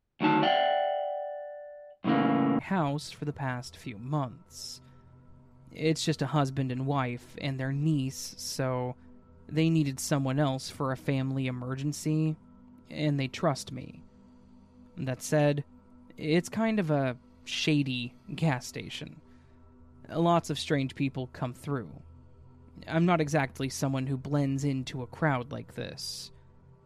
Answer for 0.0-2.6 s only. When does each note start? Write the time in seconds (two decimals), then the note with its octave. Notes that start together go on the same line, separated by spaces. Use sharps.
0.21 D2 D#3 F#3 A5
0.42 D5 E5 F#5 G5
2.04 F#2 A2 C#3 E3 A#3